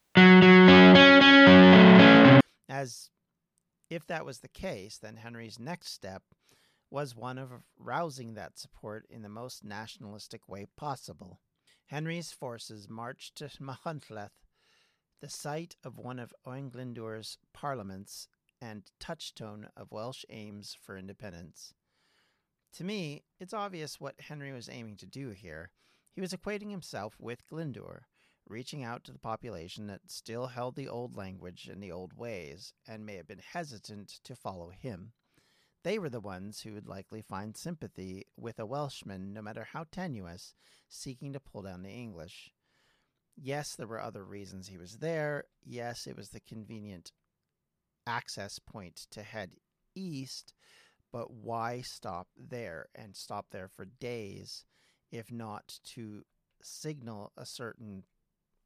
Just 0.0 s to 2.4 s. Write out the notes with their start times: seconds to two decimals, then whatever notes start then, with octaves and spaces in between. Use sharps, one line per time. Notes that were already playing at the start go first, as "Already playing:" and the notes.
0.17 F#3
0.42 F#3
0.68 C#4
0.95 C#4
1.21 C#4
1.47 F#3
1.73 A3
1.99 C#4
2.25 C3